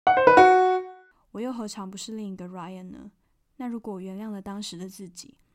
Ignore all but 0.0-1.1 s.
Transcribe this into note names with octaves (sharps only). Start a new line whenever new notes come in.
F#5
C5
B4
F#4